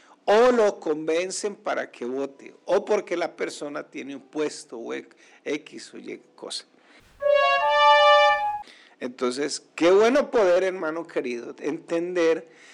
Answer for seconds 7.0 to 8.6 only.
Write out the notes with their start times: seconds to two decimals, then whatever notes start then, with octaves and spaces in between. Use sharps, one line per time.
7.22 C#5 D5
7.42 F5
7.61 D5 A5
7.79 A5
7.98 G#5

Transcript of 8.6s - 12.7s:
Entonces, qué bueno poder, hermano querido, entender